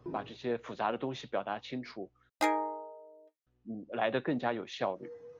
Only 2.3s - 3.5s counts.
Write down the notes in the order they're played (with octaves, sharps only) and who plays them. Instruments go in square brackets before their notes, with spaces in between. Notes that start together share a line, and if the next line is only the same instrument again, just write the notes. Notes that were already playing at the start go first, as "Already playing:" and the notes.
[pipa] D#4 G#4 A#4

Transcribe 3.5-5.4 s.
嗯，来的更加有效率。